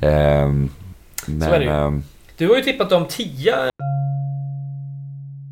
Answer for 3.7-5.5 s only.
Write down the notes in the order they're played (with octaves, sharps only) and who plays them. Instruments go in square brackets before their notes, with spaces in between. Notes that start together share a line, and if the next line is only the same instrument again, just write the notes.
[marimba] C#3 F5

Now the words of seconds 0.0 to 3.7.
Ehm, men, Så är det ju. ehm, Du har ju tippat dem 10